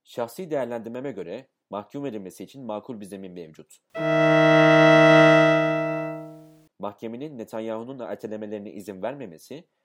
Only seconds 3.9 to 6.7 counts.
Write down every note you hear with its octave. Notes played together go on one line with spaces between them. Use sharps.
D#3 E5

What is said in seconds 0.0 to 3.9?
Şahsi değerlendirmeme göre mahkum edilmesi için makul bir zemin mevcut.